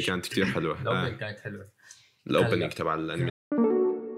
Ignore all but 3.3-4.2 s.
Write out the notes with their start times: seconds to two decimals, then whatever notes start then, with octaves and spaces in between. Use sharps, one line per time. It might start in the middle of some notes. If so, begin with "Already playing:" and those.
3.52 D4
3.58 A#3
3.64 A4
3.70 F#4